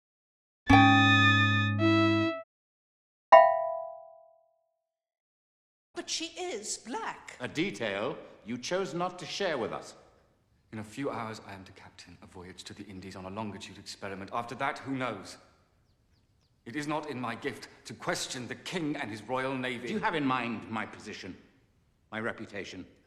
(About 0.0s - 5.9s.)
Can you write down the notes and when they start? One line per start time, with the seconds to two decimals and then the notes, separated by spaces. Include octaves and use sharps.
0.69 G#2 C#4 G5 D#6 A6
1.80 E4 E5
3.32 E5 F5 G5 B5